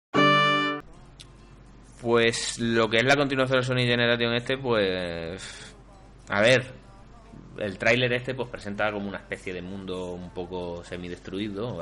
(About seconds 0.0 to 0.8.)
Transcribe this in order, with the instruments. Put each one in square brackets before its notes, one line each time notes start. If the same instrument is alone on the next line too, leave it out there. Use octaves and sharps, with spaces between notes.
[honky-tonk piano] D3 G3 [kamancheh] D5